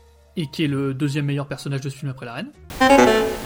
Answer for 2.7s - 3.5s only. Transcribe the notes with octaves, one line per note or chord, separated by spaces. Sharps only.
C4
C#4
B2
A3